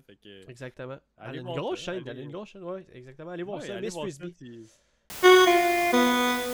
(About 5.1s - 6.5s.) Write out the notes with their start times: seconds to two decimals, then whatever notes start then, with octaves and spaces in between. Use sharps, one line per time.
5.24 F#4
5.47 F4
5.93 B3